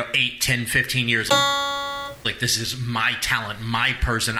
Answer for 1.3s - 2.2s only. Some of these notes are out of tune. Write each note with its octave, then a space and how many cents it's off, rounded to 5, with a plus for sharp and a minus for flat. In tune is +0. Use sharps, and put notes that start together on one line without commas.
C#4 +20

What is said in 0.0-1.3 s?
know, 8, 10, 15 years.